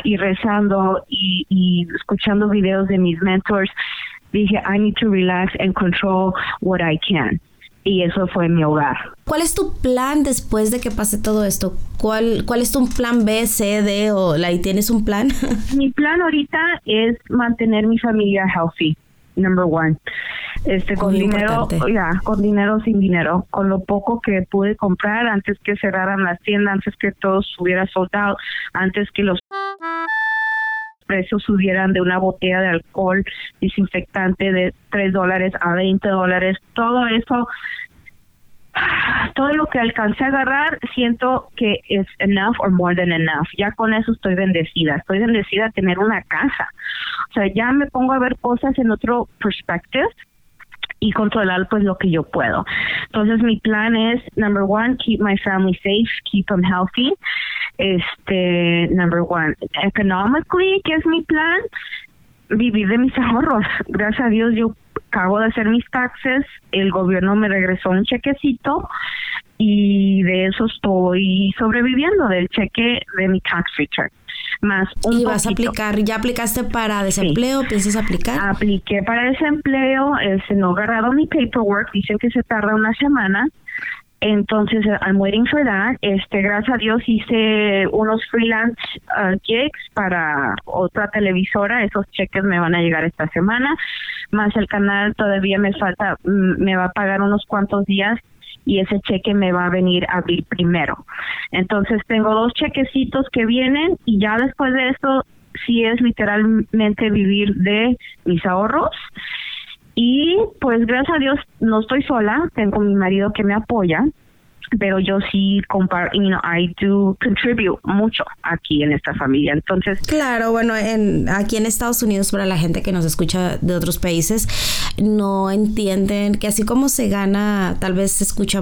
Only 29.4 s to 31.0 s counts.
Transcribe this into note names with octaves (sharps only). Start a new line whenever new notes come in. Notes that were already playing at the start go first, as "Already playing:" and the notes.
G4
E4
A5